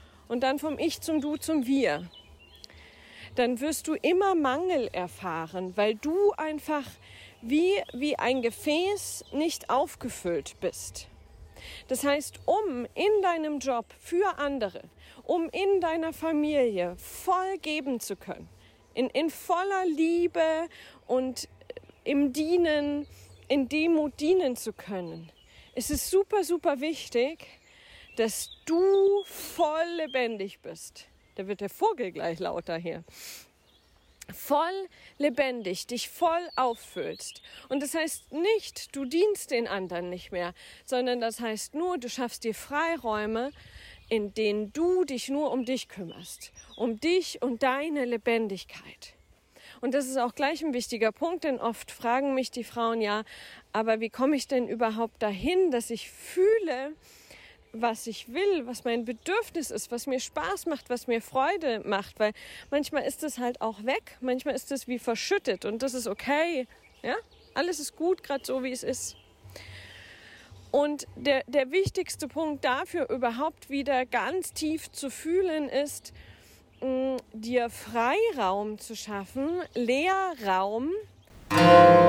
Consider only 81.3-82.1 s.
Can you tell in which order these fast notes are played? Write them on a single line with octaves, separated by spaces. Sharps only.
G#2 E3 F3